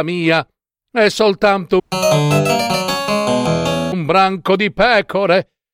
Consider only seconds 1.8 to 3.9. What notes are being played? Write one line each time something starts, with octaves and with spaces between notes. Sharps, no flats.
F#3
D#5
D3
G2 E5
E5
A#3
D5
F#3 D5
C#4 C#5
G#3
B2
E2
C#4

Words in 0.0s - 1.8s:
mia, è soltanto